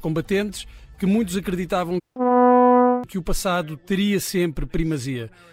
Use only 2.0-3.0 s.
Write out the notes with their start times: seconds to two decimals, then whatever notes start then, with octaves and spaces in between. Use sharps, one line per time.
2.19 B3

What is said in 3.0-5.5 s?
que o passado teria sempre primazia.